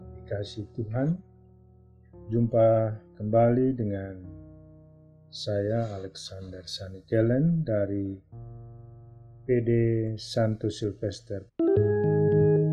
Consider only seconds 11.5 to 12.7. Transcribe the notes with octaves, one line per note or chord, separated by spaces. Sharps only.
E4
G4
G#2 G#4
D#3
D#3